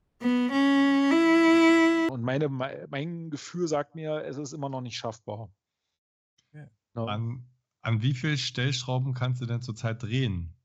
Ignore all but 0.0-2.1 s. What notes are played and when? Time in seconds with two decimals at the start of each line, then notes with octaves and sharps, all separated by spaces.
0.22 B3
0.52 C#4
1.11 E4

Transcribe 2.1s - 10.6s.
Und meine, mein Gefühl sagt mir, es ist immer noch nicht schaffbar. Ja. Ja. An, an wie viel Stellschrauben kannst du denn zurzeit drehen?